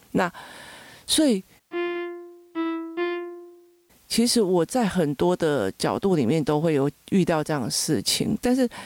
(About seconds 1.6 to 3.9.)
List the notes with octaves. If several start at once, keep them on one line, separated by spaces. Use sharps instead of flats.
F4
E4
F4